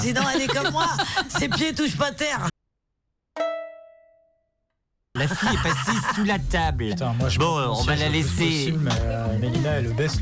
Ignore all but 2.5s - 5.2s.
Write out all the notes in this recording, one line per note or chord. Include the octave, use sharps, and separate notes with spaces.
D#4 E5